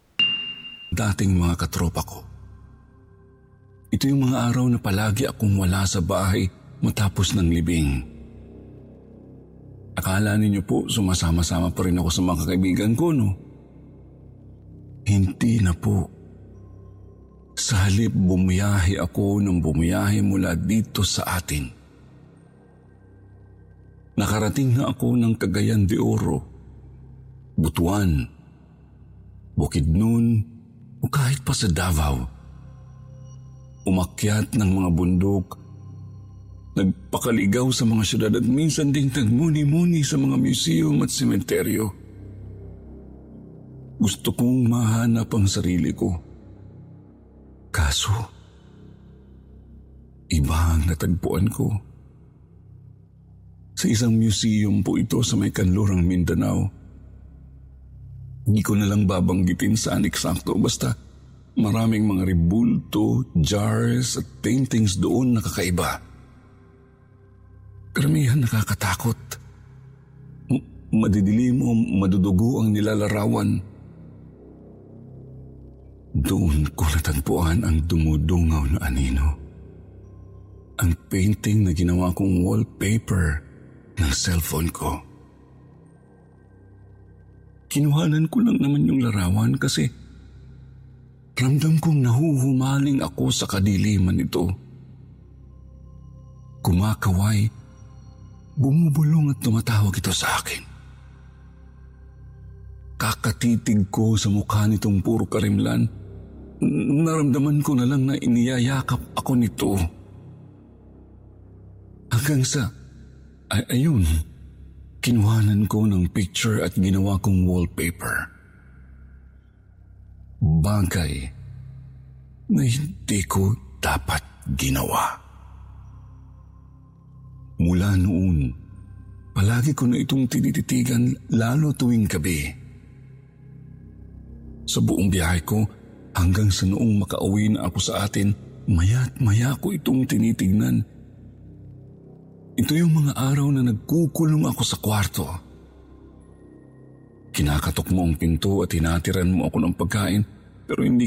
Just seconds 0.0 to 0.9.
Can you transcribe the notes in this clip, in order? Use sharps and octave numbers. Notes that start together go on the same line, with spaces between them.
F7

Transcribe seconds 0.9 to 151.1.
dating mga katropa ko. Ito yung mga araw na palagi akong wala sa bahay matapos ng libing. Akala ninyo po sumasama-sama pa rin ako sa mga kaibigan ko, no? Hindi na po. Sa halip bumiyahe ako ng bumiyahe mula dito sa atin. Nakarating na ako ng Cagayan de Oro, Butuan, Bukidnon o kahit pa sa Davao. Umakyat ng mga bundok, nagpakaligaw sa mga syudad at minsan ding nagmuni-muni sa mga museum at sementeryo. Gusto kong mahanap ang sarili ko Kaso, iba ang natagpuan ko. Sa isang museum po ito sa may kanlurang Mindanao. Hindi ko na lang babanggitin saan eksakto basta maraming mga ribulto, jars at paintings doon na kakaiba. Karamihan nakakatakot. madidilim o madudugo ang nilalarawan. Doon ko natagpuan ang dumudungaw na anino. Ang painting na ginawa kong wallpaper ng cellphone ko. Kinuhanan ko lang naman yung larawan kasi ramdam kong nahuhumaling ako sa kadiliman nito. Kumakaway, bumubulong at tumatawag ito sa akin. Kakatitig ko sa mukha nitong puro karimlan. Naramdaman ko na lang na iniyayakap ako nito. Hanggang sa, ay, ayun, kinuhanan ko ng picture at ginawa kong wallpaper. Bagay na hindi ko dapat ginawa. Mula noon, palagi ko na itong tinititigan lalo tuwing gabi. Sa buong biyahe ko, hanggang sa noong makauwi na ako sa atin, maya't maya ko itong tinitignan. Ito yung mga araw na nagkukulong ako sa kwarto. Kinakatok mo ang pinto at hinatiran mo ako ng pagkain pero hindi